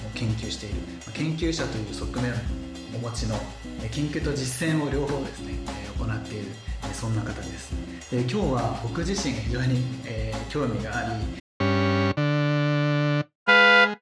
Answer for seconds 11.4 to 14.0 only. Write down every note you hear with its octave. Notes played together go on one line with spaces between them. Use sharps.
G2 C#4
D3
G#3 B4 F5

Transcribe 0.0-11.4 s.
研究している。研究者という側面をお持ちのえー研究と実践を両方ですね、えー行っているえーそんな方です。で今日は僕自身非常に、えー興味があり